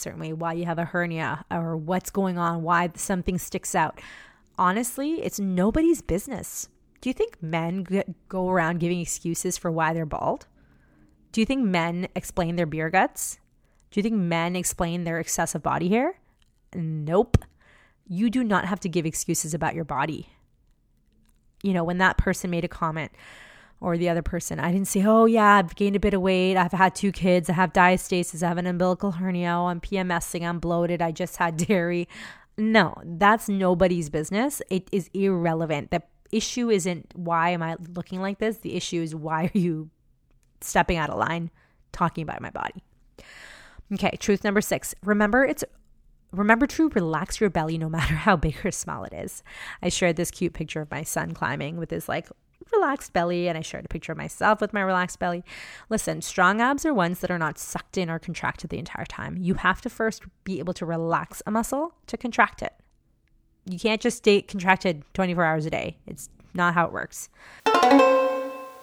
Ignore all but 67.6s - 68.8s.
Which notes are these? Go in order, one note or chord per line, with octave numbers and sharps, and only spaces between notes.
A4
F4
B3
C#4
C5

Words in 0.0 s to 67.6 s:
certain way why you have a hernia or what's going on why something sticks out. Honestly it's nobody's business. Do you think men go around giving excuses for why they're bald? Do you think men explain their beer guts do you think men explain their excessive body hair? Nope. You do not have to give excuses about your body. You know, when that person made a comment or the other person, I didn't say, oh, yeah, I've gained a bit of weight. I've had two kids. I have diastasis. I have an umbilical hernia. Oh, I'm PMSing. I'm bloated. I just had dairy. No, that's nobody's business. It is irrelevant. The issue isn't why am I looking like this? The issue is why are you stepping out of line talking about my body? Okay, truth number six. Remember, it's remember to relax your belly no matter how big or small it is. I shared this cute picture of my son climbing with his like relaxed belly, and I shared a picture of myself with my relaxed belly. Listen, strong abs are ones that are not sucked in or contracted the entire time. You have to first be able to relax a muscle to contract it. You can't just stay contracted 24 hours a day. It's not how it works.